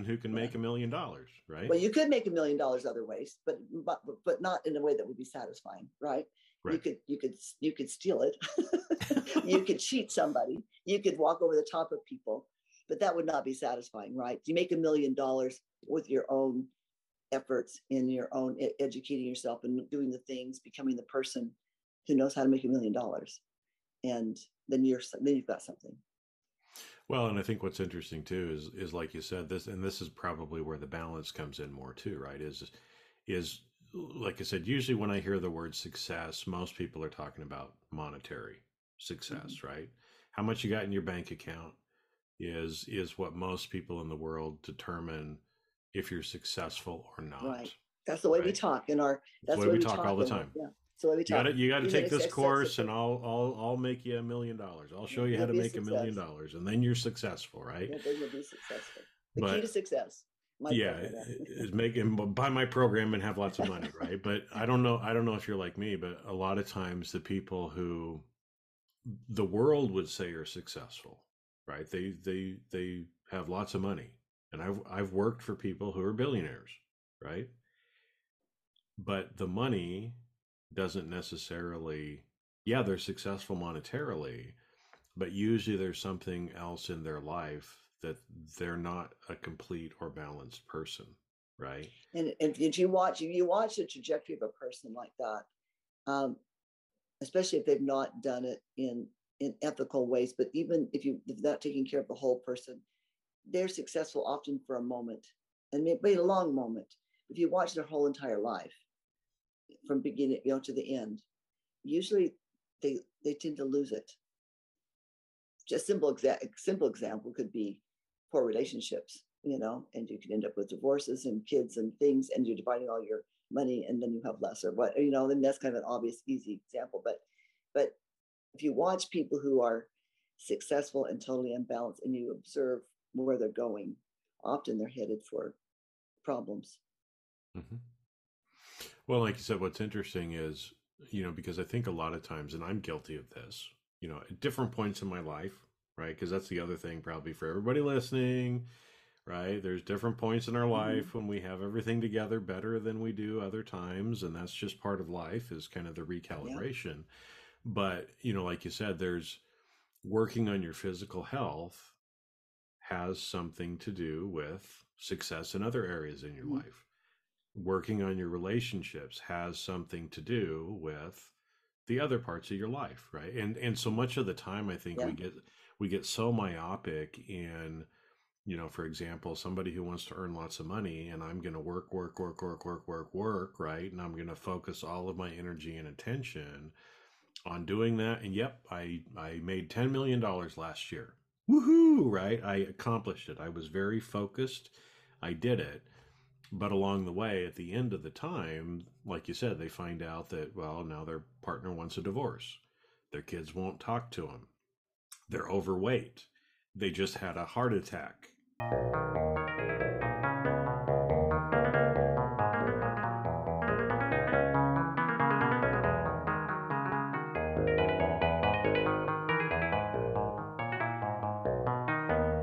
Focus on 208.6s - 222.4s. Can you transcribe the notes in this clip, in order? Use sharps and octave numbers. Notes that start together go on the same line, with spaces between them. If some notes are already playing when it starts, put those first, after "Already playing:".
Already playing: A#2 D#5
B1
D#3
D#2
D#3 C#5
A#4
A#1 G#4
E4
B1 E4
A#2 D#4
C#3 C#4
C#2 B3
B2
C#2
D#2
D#3
C#2 A#3
B3
C#2 A#3
C#2
B2
G#2 G#3
A#3
A#1
B3
A#2 G#3
G#3
A#2 F#3
E2
E2
A#3
A#1 G#3
A#3
A#2 B3
C#4
C#2 D#4
B3
C#2 C#4
C#3
E3
E3 B3
A#3
C#3 A#3
G#3
B2 A#3
B3
B1 C#4
G#3
E2 G#3
D#3
D#3 G#3
D#3 F#3
C#3 G#3
F#3
C#3 G#3
D#3 F#4
D#2 G#4
G#1
A#4
F#2 B4
B4
E2 C#5
E2 B4
G#2 B4
D#5
G#1 C#5
B4
D#3
D#3
E3 A#4
G#4
E2 G#4
E4
G#2 B4
A#1
G#2
D#3
A#2 C#5
F#4
A#2 E4
G#2
G#2
B1
B2
D#3 D#4
D#2 B3